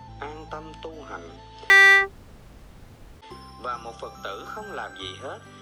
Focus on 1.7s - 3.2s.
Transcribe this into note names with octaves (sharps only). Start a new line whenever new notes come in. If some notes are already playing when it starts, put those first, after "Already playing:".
Already playing: G4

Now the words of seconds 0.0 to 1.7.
an tâm tu hành.